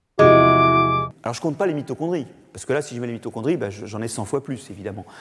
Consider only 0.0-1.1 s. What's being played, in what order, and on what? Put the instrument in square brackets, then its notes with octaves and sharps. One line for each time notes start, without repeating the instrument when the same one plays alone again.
[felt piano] E2 C3 F3 [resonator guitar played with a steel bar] G#3 [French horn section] E4 F#4 [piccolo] D6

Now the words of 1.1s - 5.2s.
Alors je ne compte pas les mitochondries, parce que là, si je mets les mitochondries, ben, j'en ai 100 fois plus, évidemment.